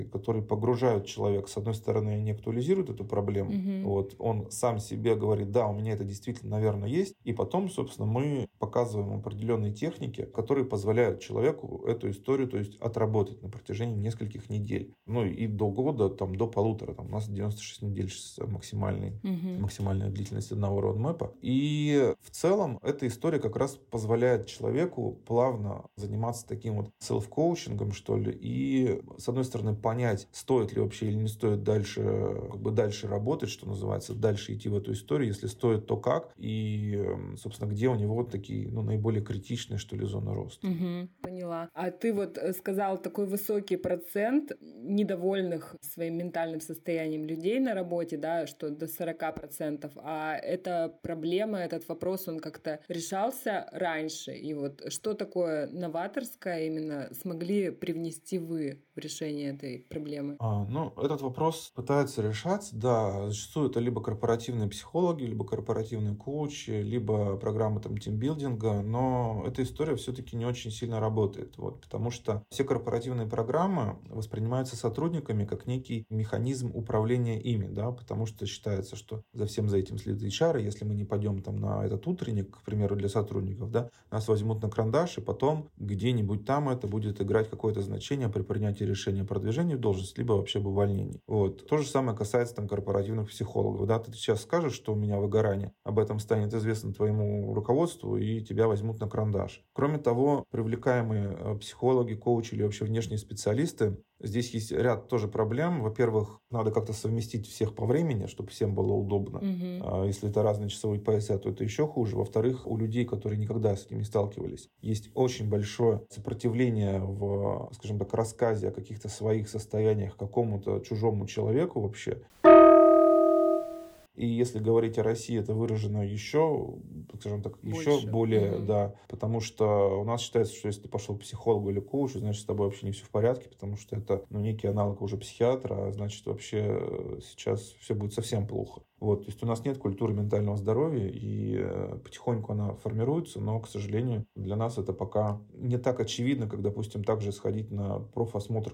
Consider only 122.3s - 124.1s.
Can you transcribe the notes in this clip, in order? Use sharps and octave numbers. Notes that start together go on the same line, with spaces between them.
E4 F#4 D#5 E5 D#6